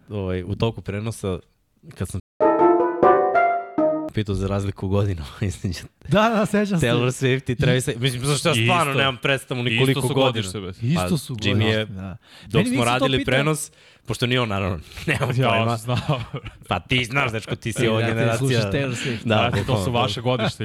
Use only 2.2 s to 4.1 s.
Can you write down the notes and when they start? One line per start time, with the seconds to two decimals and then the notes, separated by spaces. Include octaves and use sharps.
2.41 E4 G#4 A4 D#5
2.59 E4 F4 A4
2.80 B4
3.03 F#4 G4 B4 C5 D5
3.34 E5 F5
3.78 D#4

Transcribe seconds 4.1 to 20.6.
pitao za razliku godina između Da, da, sećam se. Taylor Swift i Travis Mislim, zašto ja stvarno Isto. nemam predstavu ni koliko Isto su godina. godište, bez. Isto Pa, su Jimmy godine, je- Da. Dok Meni smo radili prenos, pošto ni on naravno, nemam Ja pojma. sam znao. Pa ti znaš, dečko, ti si ova da, ti generacija. slušaš Taylor Swift. Da, Da, to su vaše godište,